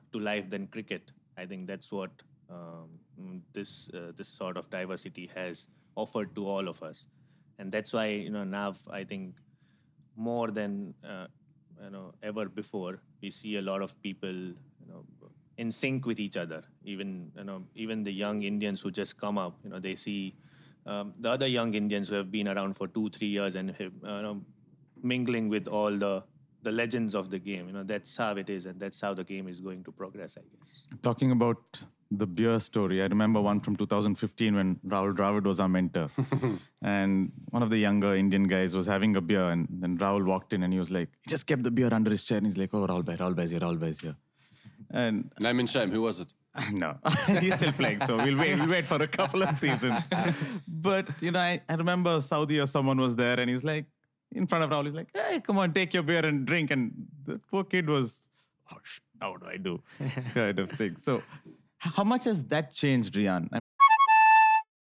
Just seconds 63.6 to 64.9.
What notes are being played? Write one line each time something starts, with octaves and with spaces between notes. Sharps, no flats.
C#6
A5
C#6
A5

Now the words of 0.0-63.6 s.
to life than cricket. I think that's what um, this uh, this sort of diversity has offered to all of us. And that's why you know now i think more than uh, you know ever before we see a lot of people you know in sync with each other. Even you know even the young indians who just come up you know they see um, the other young indians who have been around for 2 3 years and have, uh, you know mingling with all the the legends of the game you know that's how it is and that's how the game is going to progress i guess Talking about the beer story. I remember one from 2015 when Rahul Dravid was our mentor. and one of the younger Indian guys was having a beer, and then Rahul walked in and he was like, he just kept the beer under his chair. And he's like, oh, Rahul Bhai, Rahul Bhai is here, Rahul Bhai is here. And Name and shame. Who was it? no, he's still playing, so we'll wait. We'll wait for a couple of seasons. But you know, I, I remember Saudi or someone was there, and he's like, in front of Rahul, he's like, "Hey, come on, take your beer and drink." And the poor kid was, "Oh, sh- how do I do?" kind of thing. So, how much has that changed, Riyan? I